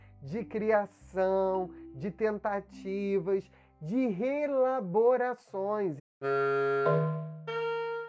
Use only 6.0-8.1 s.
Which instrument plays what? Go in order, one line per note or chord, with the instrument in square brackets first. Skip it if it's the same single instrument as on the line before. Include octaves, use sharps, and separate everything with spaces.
[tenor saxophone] C#3
[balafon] D#3 D5 E5
[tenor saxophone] A#4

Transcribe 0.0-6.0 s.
de criação, de tentativas, de relaborações.